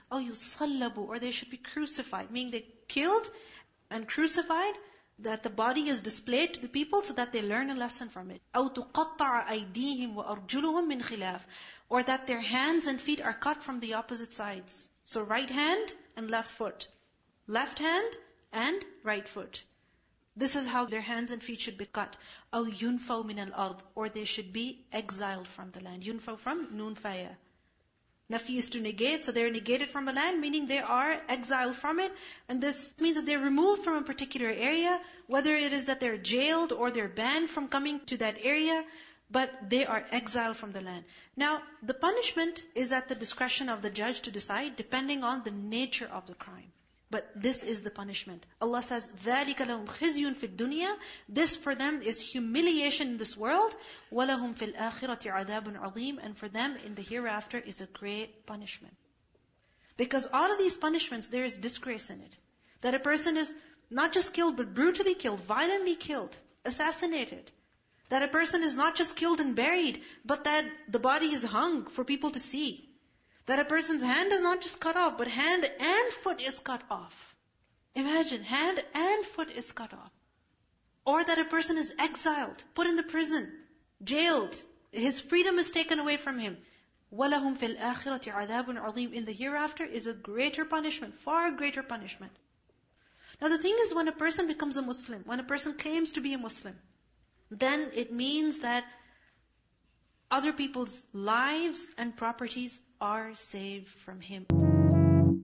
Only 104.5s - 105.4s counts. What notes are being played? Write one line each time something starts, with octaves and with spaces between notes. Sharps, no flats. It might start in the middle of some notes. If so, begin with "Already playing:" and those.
Already playing: F#2 C#3 E3
D#4
E4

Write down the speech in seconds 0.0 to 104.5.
Oh, yusallabu, or they should be crucified. Meaning they killed and crucified, that the body is displayed to the people so that they learn a lesson from it. أو تقطع أيديهم وأرجلهم من خلاف. Or that their hands and feet are cut from the opposite sides. So right hand and left foot. Left hand and right foot. This is how their hands and feet should be cut. أو ينفوا من الأرض. Or they should be exiled from the land. ينفوا from nun faya. Nafi is to negate, so they're negated from a land, meaning they are exiled from it. And this means that they're removed from a particular area, whether it is that they're jailed or they're banned from coming to that area, but they are exiled from the land. Now, the punishment is at the discretion of the judge to decide, depending on the nature of the crime. But this is the punishment. Allah says, ذَلِكَ لَهُمْ خِزْيٌ فِي الدُّنْيا This for them is humiliation in this world. وَلَهُمْ فِي الْآخِرَةِ عَذَابٌ عَظِيمٌ And for them in the hereafter is a great punishment. Because all of these punishments, there is disgrace in it. That a person is not just killed, but brutally killed, violently killed, assassinated. That a person is not just killed and buried, but that the body is hung for people to see. That a person's hand is not just cut off, but hand and foot is cut off. Imagine, hand and foot is cut off. Or that a person is exiled, put in the prison, jailed, his freedom is taken away from him. وَلَهُمْ فِي الْآخِرَةِ عَذَابٌ عَظِيمٌ In the hereafter is a greater punishment, far greater punishment. Now the thing is, when a person becomes a Muslim, when a person claims to be a Muslim, then it means that other people's lives and properties are saved from him.